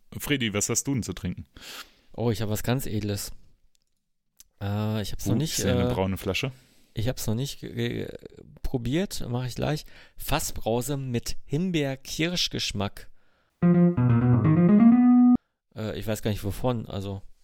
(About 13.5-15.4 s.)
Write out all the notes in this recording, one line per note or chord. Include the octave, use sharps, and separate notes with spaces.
F3
F3
B2
A#2
B2
G#2
D#3
F3
G#3
A#3
B3